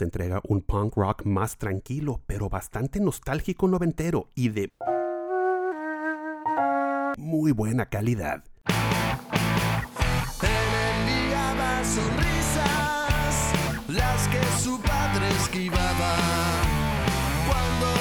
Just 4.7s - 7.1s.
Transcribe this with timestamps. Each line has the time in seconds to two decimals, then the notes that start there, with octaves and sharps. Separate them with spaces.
4.81 F5
4.86 F4 D#5 F#5
5.28 F#4
5.72 D#4
6.46 D#4 A#5
6.57 C#4 F5 G#5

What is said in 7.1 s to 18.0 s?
muy buena calidad. Él enviaba sonrisas, las que su padre esquivaba. Cuando